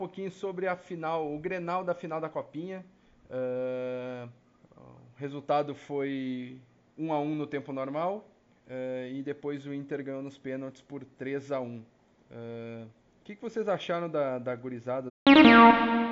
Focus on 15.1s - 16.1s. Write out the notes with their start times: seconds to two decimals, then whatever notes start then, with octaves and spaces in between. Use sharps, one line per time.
15.27 C#4
15.36 D#4
15.44 A#3